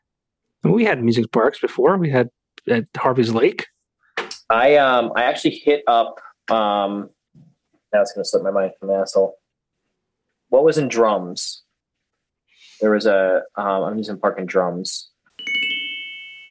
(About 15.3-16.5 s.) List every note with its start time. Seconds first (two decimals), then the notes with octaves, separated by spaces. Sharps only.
15.39 F#7
15.47 C#7
15.55 F#7
15.63 E7
15.70 G7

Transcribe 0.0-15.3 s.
We had music parks before. We had at Harvey's Lake. I um I actually hit up um now it's gonna slip my mind from asshole. What was in drums? There was a um amusement park in drums.